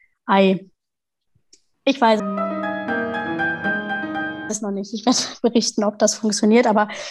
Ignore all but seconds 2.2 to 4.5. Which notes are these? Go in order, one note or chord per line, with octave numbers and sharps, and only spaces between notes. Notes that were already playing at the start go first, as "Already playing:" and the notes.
Already playing: G3 D#5 D#6
E5 E6
D#4
G#5 G#6
A#3 G5 G6
G#5 G#6
E3
G5 G6
G#3 G5 G6
G5 G6
D#4
G5 G6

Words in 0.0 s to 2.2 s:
Ei? Ich weiß